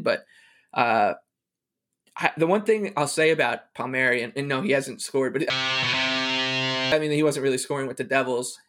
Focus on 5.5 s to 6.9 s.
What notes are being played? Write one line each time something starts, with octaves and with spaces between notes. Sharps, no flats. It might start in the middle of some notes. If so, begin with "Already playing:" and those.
Already playing: C3
B2
C3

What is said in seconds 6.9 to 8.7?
I mean he wasn't really scoring with the Devils.